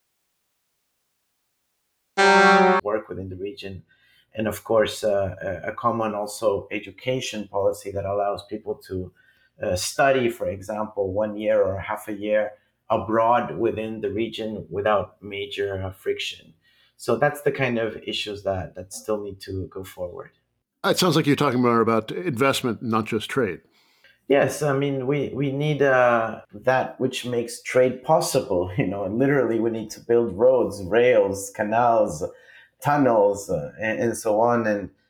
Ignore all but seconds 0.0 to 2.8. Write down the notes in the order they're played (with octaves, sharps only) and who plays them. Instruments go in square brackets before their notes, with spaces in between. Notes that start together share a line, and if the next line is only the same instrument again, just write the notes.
[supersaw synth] F#3 [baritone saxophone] G3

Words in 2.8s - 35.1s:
work within the region. And of course, uh, a common also education policy that allows people to study, for example, one year or half a year abroad within the region without major friction. So that's the kind of issues that, that still need to go forward. It sounds like you're talking more about investment, not just trade. Yes, I mean we we need uh, that which makes trade possible. You know, and literally we need to build roads, rails, canals, tunnels, uh, and, and so on, and